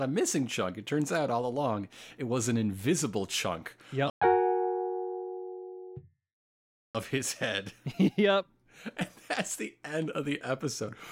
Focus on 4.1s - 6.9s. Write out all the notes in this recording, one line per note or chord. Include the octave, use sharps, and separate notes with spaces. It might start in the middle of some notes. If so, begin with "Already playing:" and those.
F#4 A#4 F#5 G#5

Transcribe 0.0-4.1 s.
a missing chunk. It turns out all along it was an invisible chunk Yep.